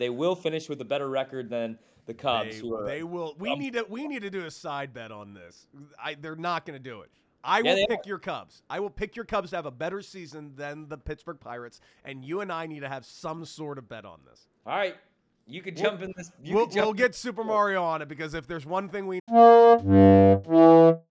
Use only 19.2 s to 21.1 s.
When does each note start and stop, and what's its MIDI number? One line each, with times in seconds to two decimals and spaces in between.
19.30 19.73 58
19.81 20.33 43
20.47 20.89 52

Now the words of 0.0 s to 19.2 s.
They will finish with a better record than the Cubs. They, they will. We Um, need to. We need to do a side bet on this. I, they're not going to do it. I Yeah, will pick your Cubs. I will pick your Cubs to have a better season than the Pittsburgh Pirates, and you and I need to have some sort of bet on this. All right, you could jump in this. We'll, we'll in get this- Super Mario on it because if there's one thing we